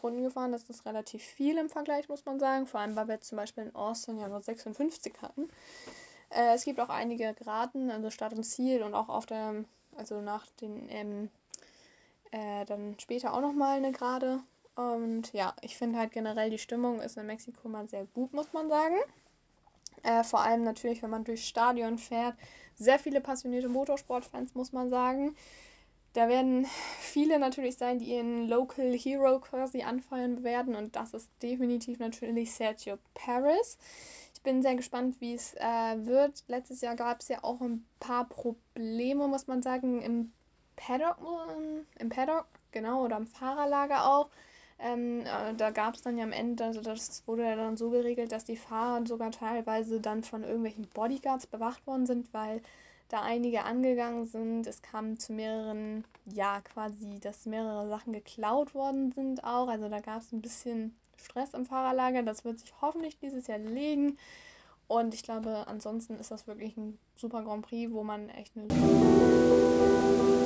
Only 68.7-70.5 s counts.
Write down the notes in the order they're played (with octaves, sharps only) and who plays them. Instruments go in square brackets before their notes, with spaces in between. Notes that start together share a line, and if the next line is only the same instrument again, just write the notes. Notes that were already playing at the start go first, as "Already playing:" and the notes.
Already playing: [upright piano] F#1 E2 D#3
E4 G4
F#4 A4
G4 B4
G4 B4
G4 B4
G4 B4
G4 B4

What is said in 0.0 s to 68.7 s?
Runden gefahren. Das ist relativ viel im Vergleich, muss man sagen. Vor allem, weil wir zum Beispiel in Austin ja nur 56 hatten. Äh, es gibt auch einige Geraden, also Start und Ziel und auch auf der, also nach den, ähm, äh, dann später auch nochmal eine Gerade. Und ja, ich finde halt generell die Stimmung ist in Mexiko mal sehr gut, muss man sagen. Äh, vor allem natürlich, wenn man durchs Stadion fährt. Sehr viele passionierte Motorsportfans, muss man sagen. Da werden viele natürlich sein, die ihren Local Hero quasi anfeuern werden. Und das ist definitiv natürlich Sergio Paris. Ich bin sehr gespannt, wie es äh, wird. Letztes Jahr gab es ja auch ein paar Probleme, muss man sagen, im Paddock, im Paddock, genau, oder im Fahrerlager auch. Ähm, äh, da gab es dann ja am Ende, also das wurde ja dann so geregelt, dass die Fahrer sogar teilweise dann von irgendwelchen Bodyguards bewacht worden sind, weil da einige angegangen sind. Es kam zu mehreren, ja, quasi, dass mehrere Sachen geklaut worden sind auch. Also da gab es ein bisschen Stress im Fahrerlager. Das wird sich hoffentlich dieses Jahr legen. Und ich glaube, ansonsten ist das wirklich ein super Grand Prix, wo man echt eine